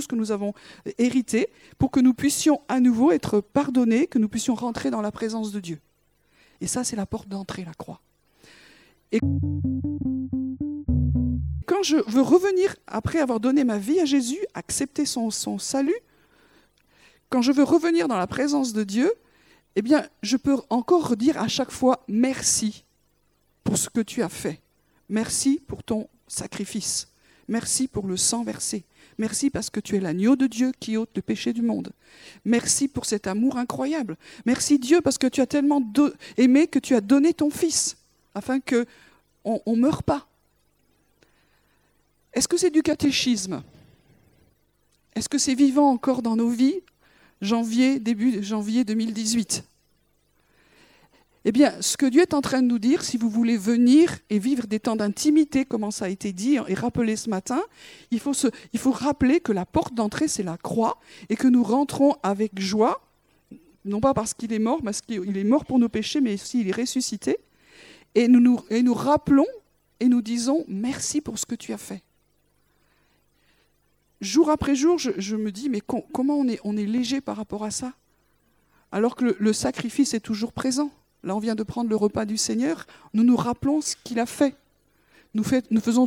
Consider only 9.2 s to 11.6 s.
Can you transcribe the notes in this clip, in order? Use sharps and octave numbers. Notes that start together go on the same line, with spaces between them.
F#2 D3 C#4
D4
C4
D4
C#4
C4
C4
D4
D#2 C#3 B3
B3